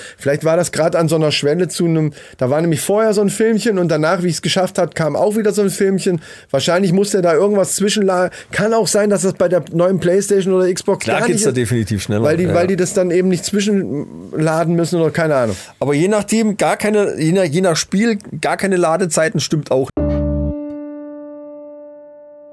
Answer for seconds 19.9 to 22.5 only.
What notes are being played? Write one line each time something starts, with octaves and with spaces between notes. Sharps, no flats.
D2 D3 G#3 D4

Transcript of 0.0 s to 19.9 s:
Vielleicht war das gerade an so einer Schwelle zu einem, da war nämlich vorher so ein Filmchen und danach, wie ich es geschafft hat, kam auch wieder so ein Filmchen. Wahrscheinlich musste da irgendwas zwischenladen. Kann auch sein, dass das bei der neuen Playstation oder Xbox Klar gar geht's nicht da definitiv schneller. Weil die, ja. weil die das dann eben nicht zwischenladen müssen oder keine Ahnung. Aber je nachdem, gar keine, je nach, je nach Spiel, gar keine Ladezeiten stimmt auch